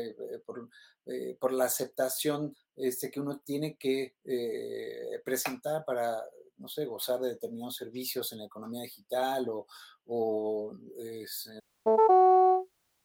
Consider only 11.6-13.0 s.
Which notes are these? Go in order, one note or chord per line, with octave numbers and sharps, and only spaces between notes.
A3
A4
F#4